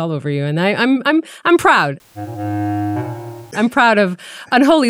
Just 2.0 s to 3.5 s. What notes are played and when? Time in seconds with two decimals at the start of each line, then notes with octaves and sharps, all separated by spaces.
2.16 G#2
2.26 A#2
2.36 G#2
2.96 B2
3.00 A#2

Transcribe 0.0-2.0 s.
all over you, and I, I'm, I'm, I'm proud.